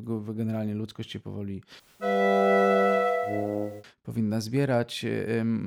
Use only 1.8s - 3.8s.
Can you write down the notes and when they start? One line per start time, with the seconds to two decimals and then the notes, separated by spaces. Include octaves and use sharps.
2.03 G3 B4 E5 F5
3.26 G#2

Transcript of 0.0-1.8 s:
generalnie ludzkość się powoli